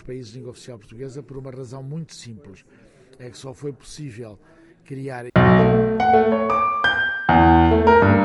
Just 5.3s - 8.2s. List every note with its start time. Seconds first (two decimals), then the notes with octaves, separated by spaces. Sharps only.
5.36 B1
5.59 A3
6.00 F#5
6.13 A3
6.32 C#5
6.50 D6
6.84 G6
7.29 E2
7.71 A3
7.87 A#4
8.02 G2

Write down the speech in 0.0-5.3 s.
países de língua oficial portuguesa por uma razão muito simples. É que só foi possível criar